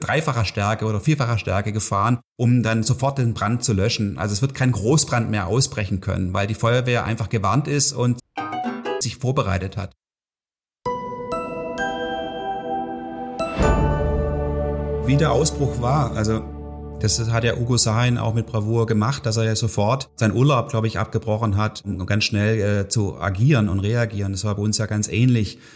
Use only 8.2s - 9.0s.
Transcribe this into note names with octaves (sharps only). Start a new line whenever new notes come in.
G#2 D#4 G5
F#5
G3 A3 B3
G4 G#4 B4 E5